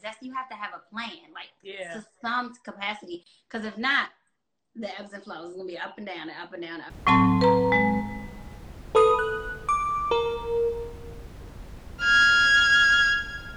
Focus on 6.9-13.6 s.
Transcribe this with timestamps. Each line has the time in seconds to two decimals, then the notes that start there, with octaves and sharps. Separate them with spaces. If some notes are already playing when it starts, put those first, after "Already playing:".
7.07 A2 F#3 C4 A5 C6
7.41 B4 A#5
7.72 G#3
8.95 A4 B4 D#6
9.19 F#6
9.69 D6
10.11 A#4
12.02 F6 G#6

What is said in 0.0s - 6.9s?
That's you have to have a plan, like yeah. to some capacity. Because if not, the ebbs and flows is gonna be up and down and up and down and